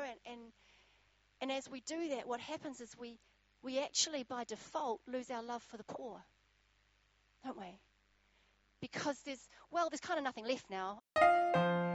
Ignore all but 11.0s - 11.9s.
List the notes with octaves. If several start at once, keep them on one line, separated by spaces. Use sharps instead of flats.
D#5
F4 F5
F3 C5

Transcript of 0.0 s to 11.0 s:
And, and, and as we do that, what happens is we, we actually by default lose our love for the poor, don't we? Because there's, well, there's kind of nothing left now.